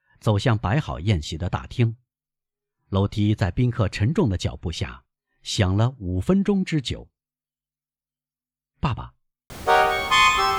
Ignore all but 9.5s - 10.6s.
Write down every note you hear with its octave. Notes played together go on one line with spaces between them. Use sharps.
G4 A#4 C#5 D#5 F#5
C#6
A5 C6 C#6 D#6
G4 E6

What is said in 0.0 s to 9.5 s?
走向摆好宴席的大厅。楼梯在宾客沉重的脚步下响了五分钟之久。爸爸，